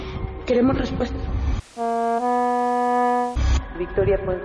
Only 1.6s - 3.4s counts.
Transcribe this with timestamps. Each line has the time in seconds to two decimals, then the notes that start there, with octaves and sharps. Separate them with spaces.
1.78 A#3
2.20 B3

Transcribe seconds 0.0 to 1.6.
queremos respuesta.